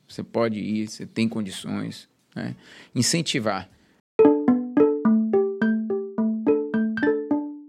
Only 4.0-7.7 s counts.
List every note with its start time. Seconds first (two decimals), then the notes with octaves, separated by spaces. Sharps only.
4.19 A4
4.25 D4
4.48 B3
4.77 D4 A4
5.05 A3
5.33 G4
5.61 A3 G6
5.90 G4
6.18 A3
6.47 D4 A4
6.74 A3 G6
6.97 G6
7.03 D4 A4 A6
7.31 D4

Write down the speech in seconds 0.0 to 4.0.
você pode ir, você tem condições. né? Incentivar.